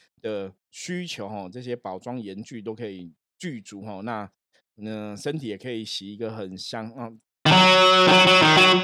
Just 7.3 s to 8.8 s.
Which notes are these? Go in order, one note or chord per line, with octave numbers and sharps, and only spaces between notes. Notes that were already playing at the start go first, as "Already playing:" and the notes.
D#3
F#3
D#3
F#3
F#3
D#3
F#3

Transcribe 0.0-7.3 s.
的需求哈，这些宝装严具都可以具足哈。那那身体也可以洗一个很香啊，